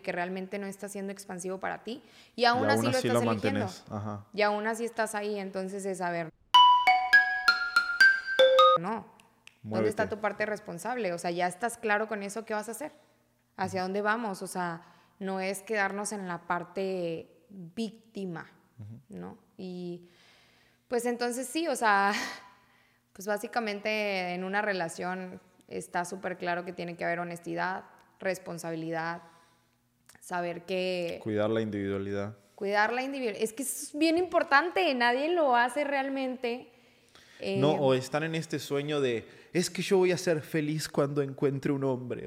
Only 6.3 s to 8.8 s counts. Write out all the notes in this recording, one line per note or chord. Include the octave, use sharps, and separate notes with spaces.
B5
F#5
G#6
F6
F6
G6
C5
D#6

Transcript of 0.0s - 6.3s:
que realmente no está siendo expansivo para ti. Y aún, así, lo estás eligiendo. Y aún así estás ahí, entonces es saber,